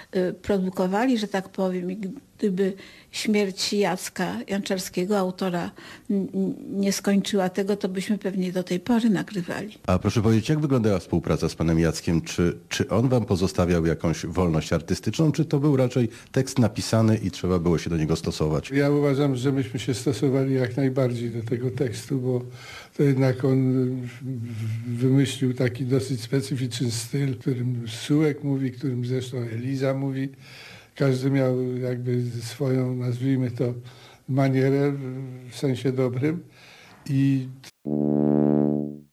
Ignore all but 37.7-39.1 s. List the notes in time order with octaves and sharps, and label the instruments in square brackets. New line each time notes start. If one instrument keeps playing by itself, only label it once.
[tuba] D2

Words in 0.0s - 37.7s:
y, produkowali, że tak powiem, i gdyby śmierć Jacka Janczarskiego, autora, nie skończyła tego, to byśmy pewnie do tej pory nagrywali. A proszę powiedzieć, jak wyglądała współpraca z panem Jackiem? Czy, czy on wam pozostawiał jakąś wolność artystyczną, czy to był raczej tekst napisany i trzeba było się do niego stosować? Ja uważam, że myśmy się stosowali jak najbardziej do tego tekstu, bo to jednak on wymyślił taki dosyć specyficzny styl, którym Sułek mówi, którym zresztą Eliza mówi. Każdy miał jakby swoją, nazwijmy to, manierę w sensie dobrym i